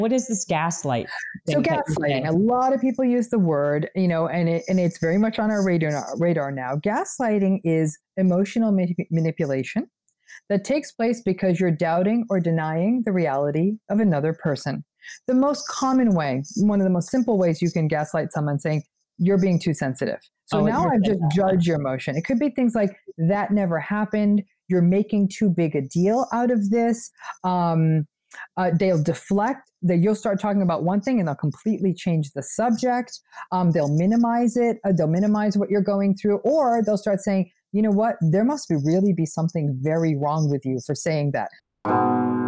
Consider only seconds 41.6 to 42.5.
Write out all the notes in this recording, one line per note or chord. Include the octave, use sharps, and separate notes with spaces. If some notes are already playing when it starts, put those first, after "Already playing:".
G#2 B2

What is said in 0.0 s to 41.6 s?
What is this gaslight? So gaslighting. A lot of people use the word, you know, and it, and it's very much on our radar radar now. Gaslighting is emotional manipulation that takes place because you're doubting or denying the reality of another person. The most common way, one of the most simple ways you can gaslight someone saying, you're being too sensitive. So oh, now I've just judged your emotion. It could be things like, that never happened. You're making too big a deal out of this. Um, uh, they'll deflect that you'll start talking about one thing and they'll completely change the subject um, they'll minimize it uh, they'll minimize what you're going through or they'll start saying you know what? There must be really be something very wrong with you for saying that.